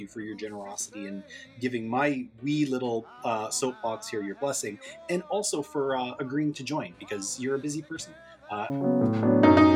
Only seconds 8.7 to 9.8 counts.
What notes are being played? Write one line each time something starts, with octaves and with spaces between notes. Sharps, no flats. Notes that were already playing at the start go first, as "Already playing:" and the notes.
Already playing: C#3
F#3 B3
A2
F#3 B3 D4
F#2 D#4
D#4